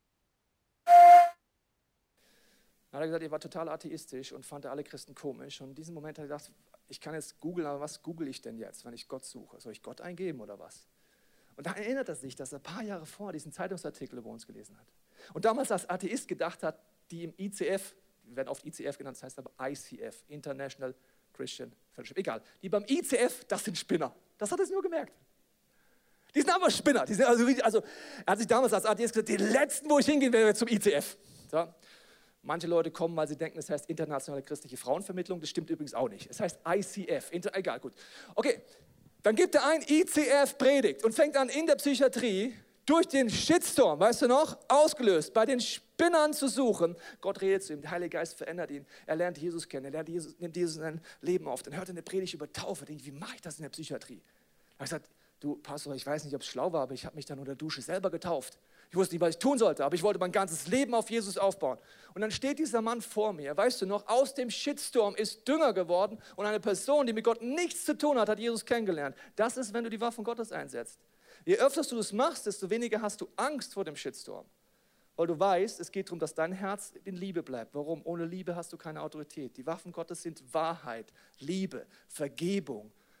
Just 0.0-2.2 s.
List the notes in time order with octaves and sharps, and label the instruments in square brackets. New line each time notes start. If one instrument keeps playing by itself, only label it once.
[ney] F5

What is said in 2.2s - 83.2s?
Dann hat er gesagt, er war total atheistisch und fand alle Christen komisch. Und in diesem Moment hat er gedacht, ich kann jetzt googeln, aber was google ich denn jetzt, wenn ich Gott suche? Soll ich Gott eingeben oder was? Und da erinnert er sich, dass er ein paar Jahre vor diesen Zeitungsartikel über uns gelesen hat. Und damals als Atheist gedacht hat, die im ICF, wir werden oft ICF genannt, das heißt aber ICF, International Christian Fellowship, egal, die beim ICF, das sind Spinner. Das hat er sich nur gemerkt. Die sind aber Spinner. Die sind also, also, er hat sich damals als Atheist gesagt, die letzten, wo ich hingehen werde, zum ICF. So. Manche Leute kommen, weil sie denken, es heißt internationale christliche Frauenvermittlung. Das stimmt übrigens auch nicht. Es heißt ICF. Inter egal, gut. Okay, dann gibt er ein ICF Predigt und fängt an in der Psychiatrie durch den Shitstorm, weißt du noch, ausgelöst, bei den Spinnern zu suchen. Gott redet zu ihm, der Heilige Geist verändert ihn. Er lernt Jesus kennen, er lernt Jesus, nimmt Jesus in sein Leben auf. Dann hört er eine Predigt über Taufe. Denkt, wie mache ich das in der Psychiatrie? Habe ich gesagt, du Pastor, ich weiß nicht, ob es schlau war, aber ich habe mich dann unter der Dusche selber getauft. Ich wusste nicht, was ich tun sollte, aber ich wollte mein ganzes Leben auf Jesus aufbauen. Und dann steht dieser Mann vor mir, weißt du noch, aus dem Shitstorm ist Dünger geworden und eine Person, die mit Gott nichts zu tun hat, hat Jesus kennengelernt. Das ist, wenn du die Waffen Gottes einsetzt. Je öfter du das machst, desto weniger hast du Angst vor dem Shitstorm. Weil du weißt, es geht darum, dass dein Herz in Liebe bleibt. Warum? Ohne Liebe hast du keine Autorität. Die Waffen Gottes sind Wahrheit, Liebe, Vergebung,